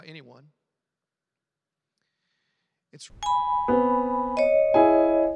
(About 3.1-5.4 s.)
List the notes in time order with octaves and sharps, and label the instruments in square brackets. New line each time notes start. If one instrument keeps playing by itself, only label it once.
[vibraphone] G#5 B5
[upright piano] B3 C4
[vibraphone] C#5 D#5
[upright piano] E4 G#4 G#5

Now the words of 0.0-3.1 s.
anyone. It's